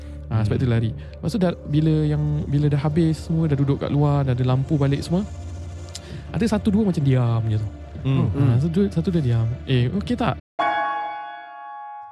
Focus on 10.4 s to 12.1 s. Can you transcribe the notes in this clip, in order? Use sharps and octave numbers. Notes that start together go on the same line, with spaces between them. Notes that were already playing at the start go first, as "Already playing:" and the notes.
F5 G#5 C#6 F#6 G#6 C#7